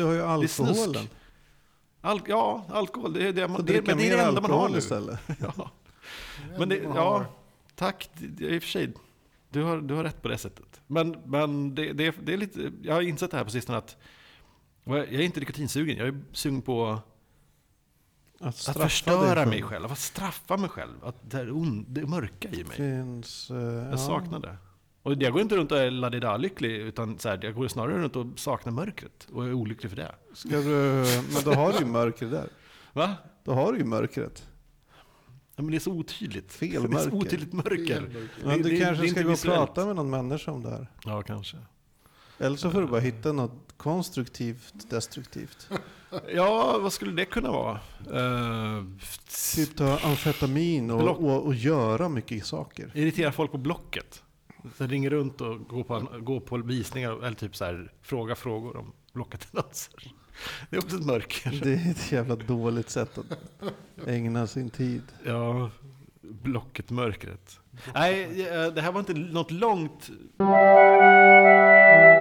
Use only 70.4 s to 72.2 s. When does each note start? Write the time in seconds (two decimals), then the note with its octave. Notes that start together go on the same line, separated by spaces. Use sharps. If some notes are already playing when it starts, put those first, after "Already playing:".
Already playing: G3
70.52 E5
70.75 F#5
70.92 G5
70.98 G3 F#5
71.44 E5
71.89 E3